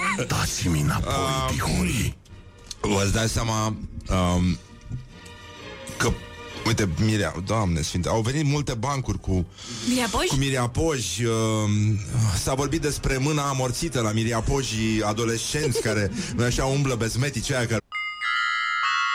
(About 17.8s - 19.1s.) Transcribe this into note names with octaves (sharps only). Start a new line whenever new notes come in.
D#6 C7
E6 F6 G#6 A6 B6 C7
A#6 F#7 G7
C#6 D#6 F6 F#6 A#6 E7